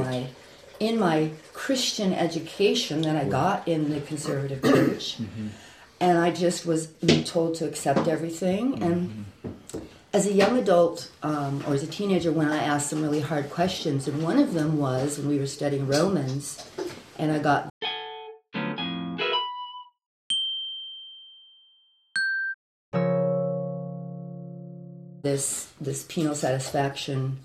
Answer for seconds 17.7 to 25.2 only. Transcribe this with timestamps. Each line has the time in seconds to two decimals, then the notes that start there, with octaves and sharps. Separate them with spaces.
17.82 A4 F#5 G#5
18.54 D3 F3 F#3 A3 B3 C#4
18.78 F2 A2 G#5
19.18 F#4 G#4 A#4 B4 E5
19.33 B5
20.30 G7
22.16 G6
22.93 C#3 F3 A#4 C#5 E6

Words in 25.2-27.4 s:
this this penal satisfaction